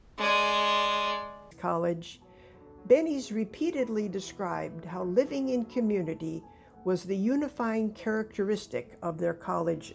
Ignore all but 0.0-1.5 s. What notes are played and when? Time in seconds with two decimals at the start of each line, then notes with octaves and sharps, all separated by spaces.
0.19 G#3 D5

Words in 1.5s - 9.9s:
college, Benny's repeatedly described how living in community was the unifying characteristic of their college